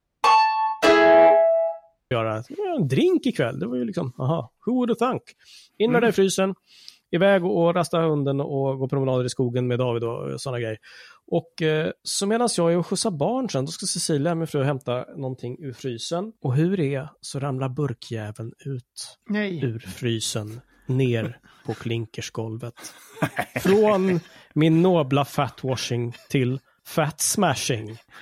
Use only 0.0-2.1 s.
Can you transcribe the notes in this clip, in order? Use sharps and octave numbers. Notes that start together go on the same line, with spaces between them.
A5 C#6
A3 E4 G#4 E5 G#5